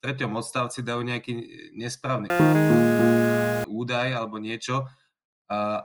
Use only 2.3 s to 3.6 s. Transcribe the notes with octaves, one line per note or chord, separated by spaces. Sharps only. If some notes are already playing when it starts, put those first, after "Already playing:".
Already playing: F3
D#3
G#3
A#2
A#2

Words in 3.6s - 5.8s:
údaj alebo niečo uh,